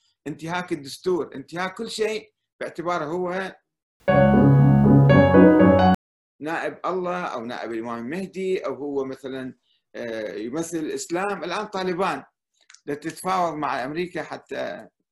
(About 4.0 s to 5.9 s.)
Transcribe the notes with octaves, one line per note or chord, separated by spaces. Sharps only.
C#2 C#5 F#5
C#3 B3
C#2
C#3 B3
F#2 C#5
F#3 D#4 B4
F#2 C#5
F#5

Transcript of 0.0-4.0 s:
انتهاك الدستور انتهاك كل شيء باعتباره هو